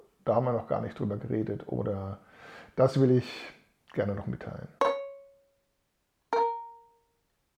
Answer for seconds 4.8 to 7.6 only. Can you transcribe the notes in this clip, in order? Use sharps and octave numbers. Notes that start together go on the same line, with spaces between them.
C#5
A#4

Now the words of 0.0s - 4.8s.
da haben wir noch gar nicht drüber geredet oder das will ich gerne noch mitteilen.